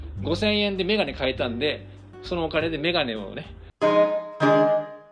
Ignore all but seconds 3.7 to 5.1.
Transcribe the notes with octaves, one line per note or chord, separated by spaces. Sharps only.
F3 G#3 D#4 G#4
D#3 G#3 D4 G#4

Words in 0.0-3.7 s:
5000円でメガネ買えたんで、そのお金でメガネをね、